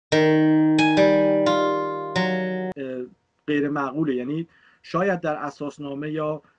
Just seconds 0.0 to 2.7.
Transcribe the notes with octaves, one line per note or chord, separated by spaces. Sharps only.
D#3
G#5
G3
F4
F#3